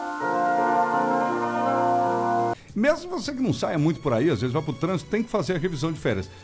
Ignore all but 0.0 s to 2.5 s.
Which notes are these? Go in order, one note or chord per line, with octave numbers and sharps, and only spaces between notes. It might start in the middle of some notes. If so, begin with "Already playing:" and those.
Already playing: C4 D4 F4
D3 F3 A#3 A#4
C5
A#4
D3 F3 A#3 D4
F4
D4
D3 F3 A#3 C4
C4
D4
A#2 A#3 F4
D4
D4
A#2 A#3 C4
A#2 G3 A#3
A#2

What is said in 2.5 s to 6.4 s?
Mesmo você que não saia muito por aí, às vezes vai para o trânsito, tem que fazer a revisão de férias.